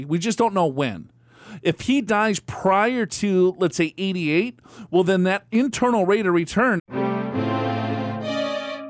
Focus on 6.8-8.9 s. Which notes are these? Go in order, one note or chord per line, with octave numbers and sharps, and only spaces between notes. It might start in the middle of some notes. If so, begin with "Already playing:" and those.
C3 G3 A3
A2 C#3 A3 C4 F4
C#4 D5 D#5